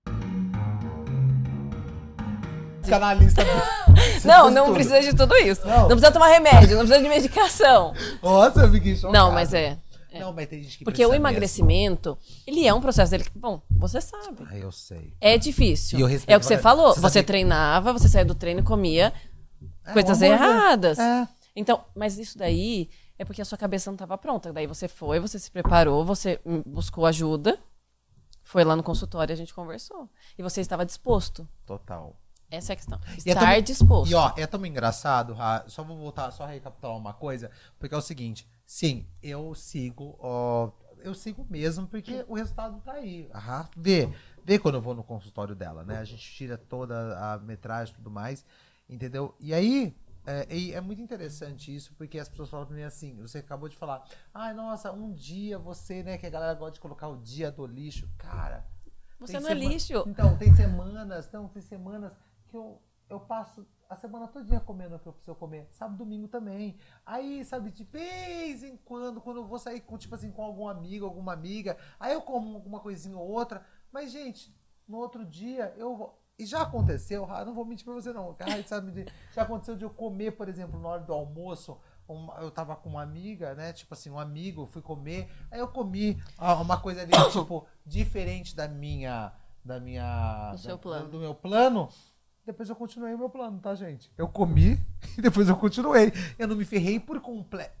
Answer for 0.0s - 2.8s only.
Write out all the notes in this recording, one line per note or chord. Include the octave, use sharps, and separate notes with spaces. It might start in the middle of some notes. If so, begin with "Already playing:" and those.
A1
F#3
G#2
D#2
C3
G#3
C#2
D#3
D#2
G#2
D#3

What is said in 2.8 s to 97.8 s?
Psicanalista. você Não, não tudo. precisa de tudo isso. Não. Não, precisa tomar remédio, não precisa de medicação. Nossa, eu fiquei chocado. Não, mas é. é. Não, mas tem gente que Porque o emagrecimento, ele é um processo dele. que, Bom, você sabe. mesmo. Ah, eu sei. É difícil. E eu respeito- é o que você falou. Você treinava, você saía do treino e comia É, coisas erradas. É. Então, mas isso daí é porque a sua cabeça não estava pronta. Daí você foi, você se preparou, você hum, buscou ajuda, foi lá no consultório e a gente conversou. E você estava disposto. Total. Essa é a questão. É Estar tão- disposto. E ó, é tão engraçado, Ra, só vou voltar, só recapitular uma coisa, porque é o seguinte, sim, eu sigo, ó, eu sigo mesmo, porque o resultado tá aí. A Ra vê, vê quando eu vou no consultório dela, né? A gente tira toda a metragem e tudo mais, entendeu? E aí, é, e é muito interessante isso, porque as pessoas falam pra mim assim, você acabou de falar, ai, nossa, um dia você, né, que a galera gosta de colocar o dia do lixo, cara. Você não é lixo. Então, tem semanas, não, tem semanas que eu, eu passo a semana todinha comendo o que eu preciso comer. Sábado, domingo também. Aí, sabe, de vez em quando, quando eu vou sair com, tipo assim, com algum amigo, alguma amiga, aí eu como alguma coisinha ou outra. Mas, gente, no outro dia, eu vou. E já aconteceu, ah, não vou mentir pra você não, cara, sabe, já aconteceu de eu comer, por exemplo, na hora do almoço, eu tava com uma amiga, né? Tipo assim, um amigo, fui comer. Aí eu comi ah, uma coisa ali, tipo, diferente da minha. Da minha. Do da- plano. Do, meu plano. Depois eu continuei o meu plano, tá, gente? Eu comi e depois eu continuei. Eu não me ferrei por completo.